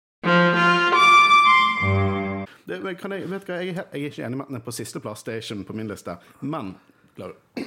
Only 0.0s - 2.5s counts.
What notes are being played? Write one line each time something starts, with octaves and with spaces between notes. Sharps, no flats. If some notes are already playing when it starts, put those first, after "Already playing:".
F3
F4
D6
C6
G2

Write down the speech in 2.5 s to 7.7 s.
Det, kan jeg, vet hva, jeg, er, jeg er ikke enig med at den er på sisteplass, ikke på min liste. Men